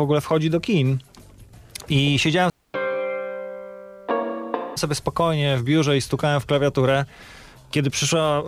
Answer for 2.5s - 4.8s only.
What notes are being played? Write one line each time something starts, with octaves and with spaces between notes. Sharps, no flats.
G3 C5
E3 A#3 C#5
F3